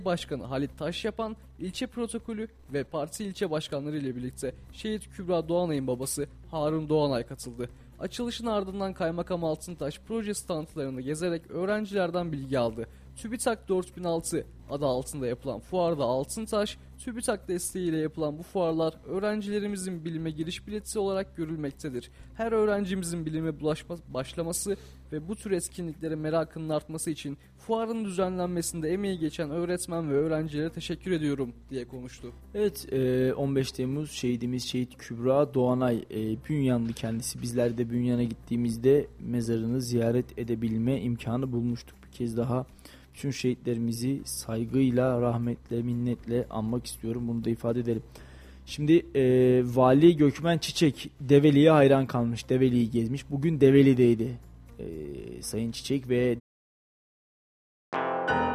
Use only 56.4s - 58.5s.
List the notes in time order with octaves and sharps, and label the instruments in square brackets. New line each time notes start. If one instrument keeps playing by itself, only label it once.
[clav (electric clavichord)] F2 C3 E3
[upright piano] E1 A#5 F#6